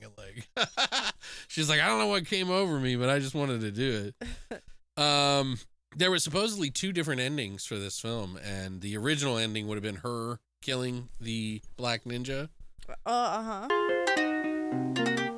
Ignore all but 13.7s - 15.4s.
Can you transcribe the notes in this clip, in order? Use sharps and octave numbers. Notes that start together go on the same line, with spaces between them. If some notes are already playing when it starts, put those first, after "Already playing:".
Already playing: F4 G#4
C5
G4
D#4 F#4
D#4
C3
A#3 F4
F#4
G4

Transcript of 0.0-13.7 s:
And like, she's like, I don't know what came over me, but I just wanted to do it. Um, there were supposedly two different endings for this film, and the original ending would have been her killing the black ninja, Uh uh huh.